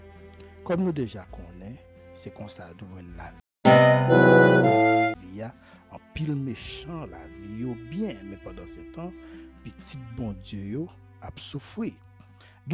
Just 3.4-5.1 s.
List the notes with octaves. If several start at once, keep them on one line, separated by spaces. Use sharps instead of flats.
C3 G3 B3 D#5
E2 G#2 F#3 B4
A2 F5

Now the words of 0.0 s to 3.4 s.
Comme nous déjà connaissons, c'est comme ça la